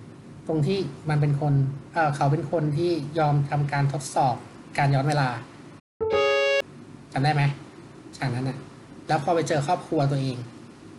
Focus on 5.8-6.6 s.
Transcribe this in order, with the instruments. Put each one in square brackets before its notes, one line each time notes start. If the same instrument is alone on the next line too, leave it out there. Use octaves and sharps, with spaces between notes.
[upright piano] A4
[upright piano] G#4 [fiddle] C#5